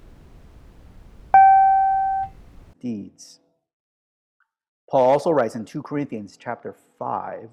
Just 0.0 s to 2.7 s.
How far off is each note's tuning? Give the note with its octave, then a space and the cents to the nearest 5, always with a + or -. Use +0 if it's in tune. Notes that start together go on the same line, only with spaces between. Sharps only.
G5 -20